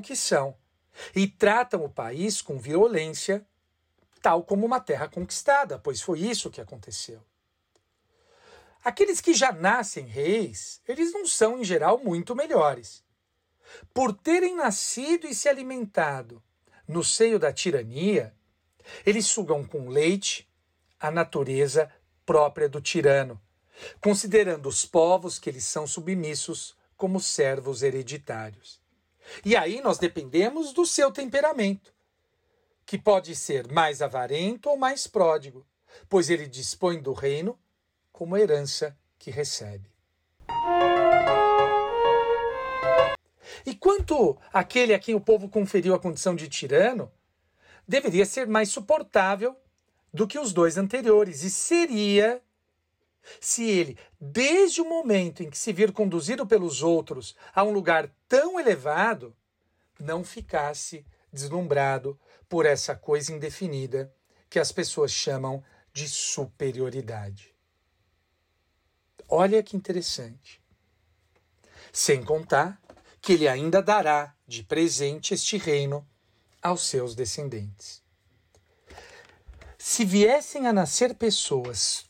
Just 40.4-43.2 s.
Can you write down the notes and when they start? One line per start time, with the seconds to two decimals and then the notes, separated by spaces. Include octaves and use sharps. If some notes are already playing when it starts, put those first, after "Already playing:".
40.49 A#5
40.64 F4
40.81 C#5
40.96 E5
41.12 F5
41.21 E5
41.27 G#4 C#5
41.58 C#5
41.89 A#4
42.05 C#5
42.52 C5
42.83 E5
42.98 C#5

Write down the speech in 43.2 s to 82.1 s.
E quanto àquele a quem o povo conferiu a condição de tirano, deveria ser mais suportável do que os dois anteriores, e seria se ele, desde o momento em que se vir conduzido pelos outros a um lugar tão elevado, não ficasse deslumbrado por essa coisa indefinida que as pessoas chamam de superioridade. Olha que interessante. Sem contar que ele ainda dará de presente este reino aos seus descendentes. Se viessem a nascer pessoas